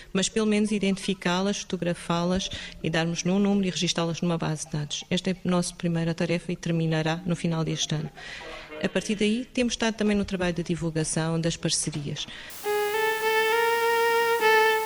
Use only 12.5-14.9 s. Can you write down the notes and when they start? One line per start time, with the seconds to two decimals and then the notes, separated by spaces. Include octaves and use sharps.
12.65 G#4
12.94 A4
13.23 A4
13.52 A#4
14.41 A4